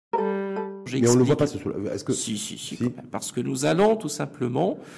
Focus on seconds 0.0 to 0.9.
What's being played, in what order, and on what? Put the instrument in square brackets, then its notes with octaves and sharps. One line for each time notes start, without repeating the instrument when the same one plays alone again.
[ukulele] A#4
[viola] G3 [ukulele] A4
[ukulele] A4